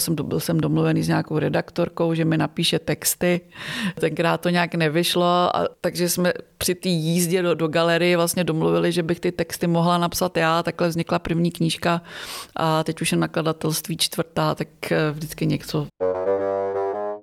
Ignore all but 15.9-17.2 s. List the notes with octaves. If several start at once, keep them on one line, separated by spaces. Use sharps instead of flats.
F#2
F#2
G2
G2
G2
G#2